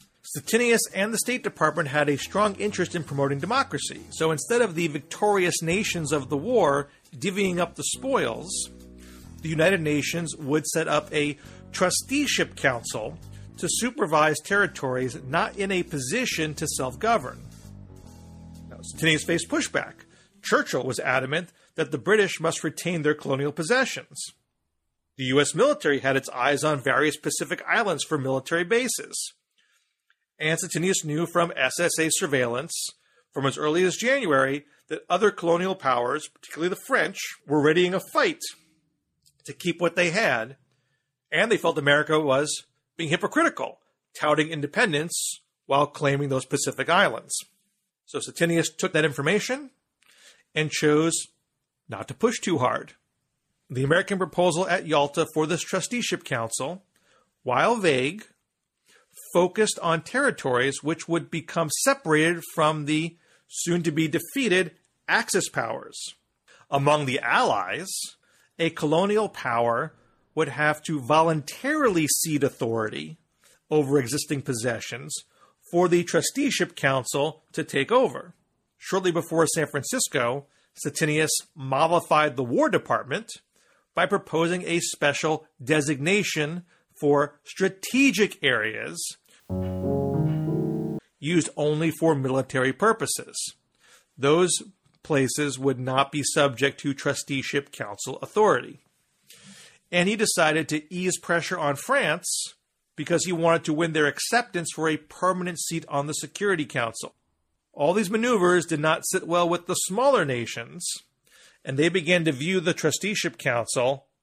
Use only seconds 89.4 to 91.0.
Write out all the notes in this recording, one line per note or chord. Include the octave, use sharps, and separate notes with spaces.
F#2
C#3 G#3 C#4
D#3
F#3 A3 E4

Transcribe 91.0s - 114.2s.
used only for military purposes. Those places would not be subject to trusteeship council authority. And he decided to ease pressure on France because he wanted to win their acceptance for a permanent seat on the Security Council. All these maneuvers did not sit well with the smaller nations, and they began to view the Trusteeship Council